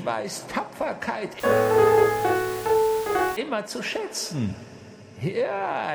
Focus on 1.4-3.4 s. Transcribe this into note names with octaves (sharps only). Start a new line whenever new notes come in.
A2 G#3 B3 C#5
A4
G#4
A4
G#4
F#4
A4
G#4
F#4